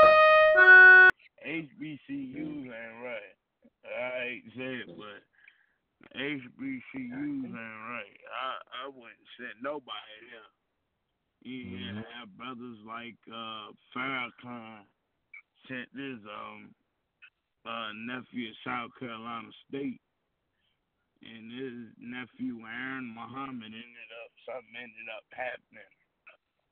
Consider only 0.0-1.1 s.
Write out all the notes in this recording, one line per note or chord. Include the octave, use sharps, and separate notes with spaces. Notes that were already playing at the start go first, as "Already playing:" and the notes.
Already playing: D#5
F#4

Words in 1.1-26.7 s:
HBCUs ain't right. I ain't say it, but HBCUs ain't right. I I wouldn't send nobody there. You Mhm. have brothers like uh Farrakhan sent his um uh nephew to South Carolina State. And his nephew Aaron Muhammad ended up something ended up happening